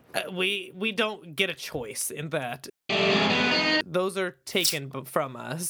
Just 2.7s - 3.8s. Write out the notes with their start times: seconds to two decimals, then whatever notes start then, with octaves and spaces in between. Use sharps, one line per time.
2.90 G3 A3
3.10 F2 G#3
3.30 B3
3.51 D#4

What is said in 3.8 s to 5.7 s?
Those are taken b- from us.